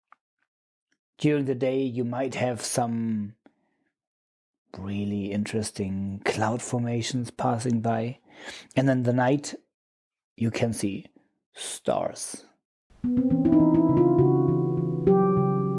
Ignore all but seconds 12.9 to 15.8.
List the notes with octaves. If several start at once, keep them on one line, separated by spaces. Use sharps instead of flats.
B3
C4
E3 C#4
E4
D#4
E3
E4
C#3
F4
C#3 F#4
E3
E3
F#3 G4
C#3